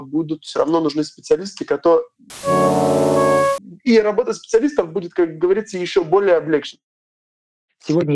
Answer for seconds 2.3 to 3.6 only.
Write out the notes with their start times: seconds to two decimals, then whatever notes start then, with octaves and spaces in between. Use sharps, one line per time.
2.45 F#2 D3 F#3 A3 C#5
3.15 C#5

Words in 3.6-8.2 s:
И работа специалистов будет, как говорится, еще более облегчена. Сегодня